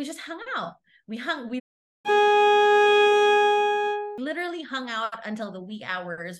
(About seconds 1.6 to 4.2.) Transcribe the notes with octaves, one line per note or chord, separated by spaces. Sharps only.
G#4 G#5